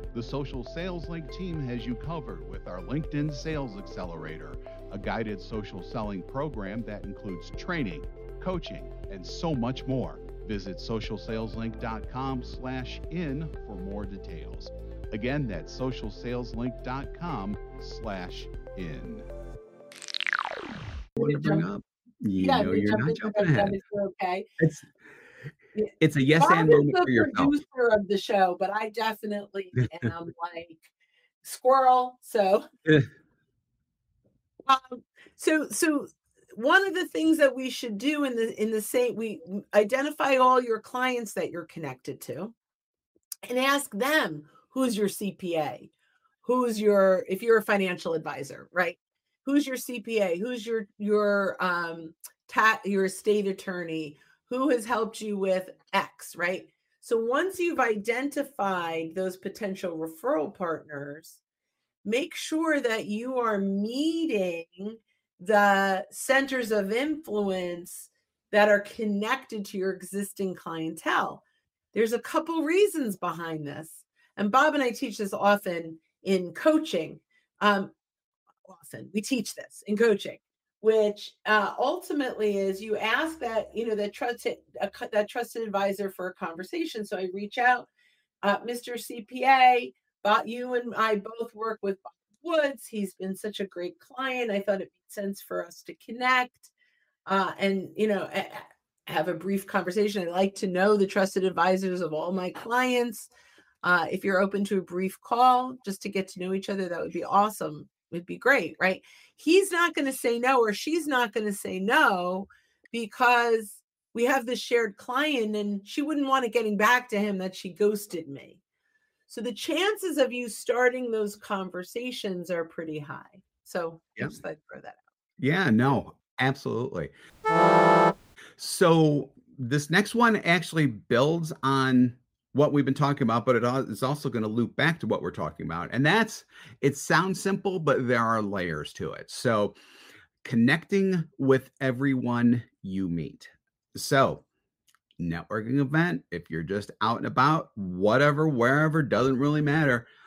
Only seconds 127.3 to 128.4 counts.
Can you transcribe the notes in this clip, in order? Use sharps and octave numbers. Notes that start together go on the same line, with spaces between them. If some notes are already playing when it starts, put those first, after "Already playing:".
E3 F3 G3 A4